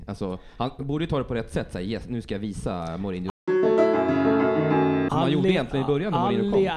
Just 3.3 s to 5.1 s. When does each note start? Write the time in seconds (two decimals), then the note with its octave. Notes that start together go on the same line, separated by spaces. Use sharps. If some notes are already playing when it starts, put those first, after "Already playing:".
3.47 F#3
3.63 A3
3.78 E4
3.93 F#2
4.08 C#3
4.25 A3
4.39 F#2
4.55 D#3
4.70 F#2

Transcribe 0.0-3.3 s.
Alltså, han borde ju ta det på rätt sätt. Såhär, yes, nu ska jag visa Mourinho.